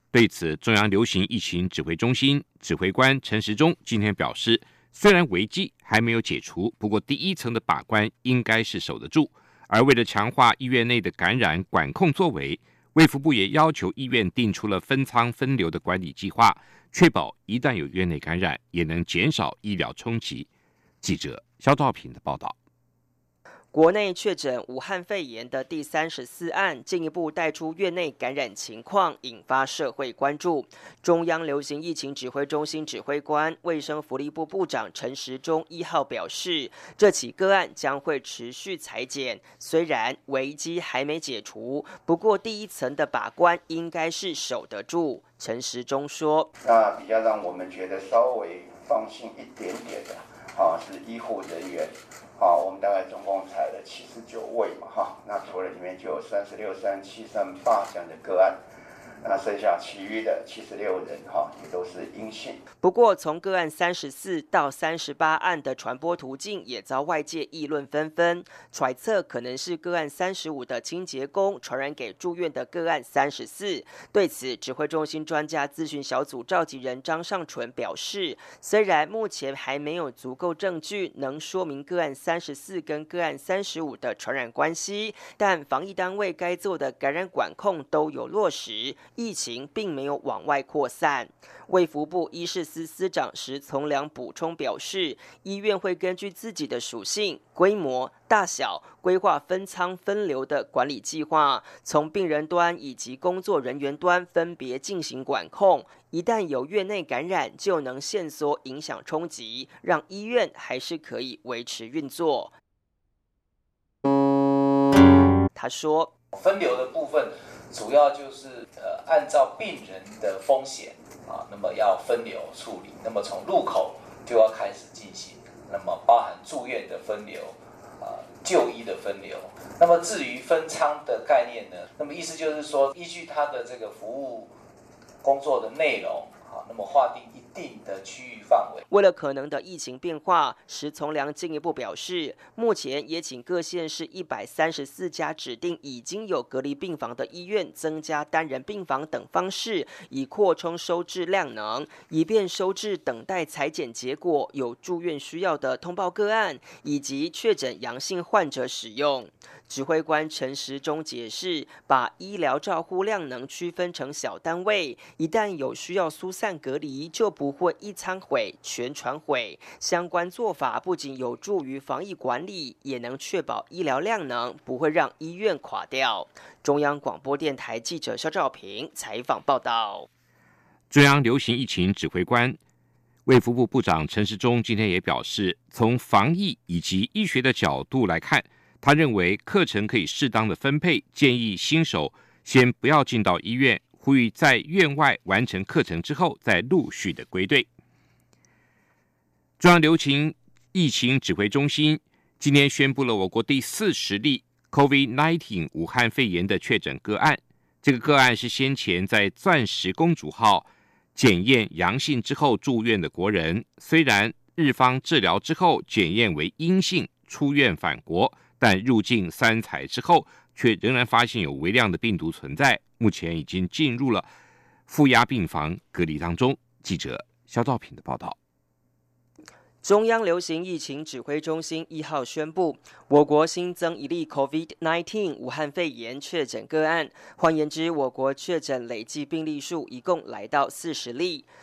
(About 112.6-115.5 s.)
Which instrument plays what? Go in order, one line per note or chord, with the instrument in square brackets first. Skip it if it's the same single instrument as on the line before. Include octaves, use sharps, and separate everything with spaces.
[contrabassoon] C#3
[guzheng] F#2 G3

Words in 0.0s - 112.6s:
对此，中央流行疫情指挥中心指挥官陈时中今天表示，虽然危机还没有解除，不过第一层的把关应该是守得住。而为了强化医院内的感染管控作为，卫福部也要求医院定出了分仓分流的管理计划，确保一旦有院内感染，也能减少医疗冲击。记者肖兆平的报道。国内确诊武汉肺炎的第三十四案，进一步带出院内感染情况，引发社会关注。中央流行疫情指挥中心指挥官、卫生福利部部长陈时中一号表示，这起个案将会持续裁剪。虽然危机还没解除，不过第一层的把关应该是守得住。陈时中说：“那比较让我们觉得稍微放心一点点的，啊，是医护人员。”啊，我们大概总共采了七十九位嘛，哈，那除了里面就有三十六、三七、三八这样的个案。那剩下其余的七十六人哈，也都是阴性。不过，从个案三十四到三十八案的传播途径也遭外界议论纷纷，揣测可能是个案三十五的清洁工传染给住院的个案三十四。对此，指挥中心专家咨询小组召集人张尚纯表示，虽然目前还没有足够证据能说明个案三十四跟个案三十五的传染关系，但防疫单位该做的感染管控都有落实。疫情并没有往外扩散。卫福部医事司司长石从良补充表示，医院会根据自己的属性、规模、大小，规划分仓分流的管理计划，从病人端以及工作人员端分别进行管控。一旦有院内感染，就能限缩影响冲击，让医院还是可以维持运作。